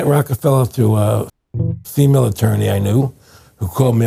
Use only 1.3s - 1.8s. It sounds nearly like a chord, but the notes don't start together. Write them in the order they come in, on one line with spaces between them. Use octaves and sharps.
A#2 F#2 E3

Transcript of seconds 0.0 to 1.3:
Rockefeller through a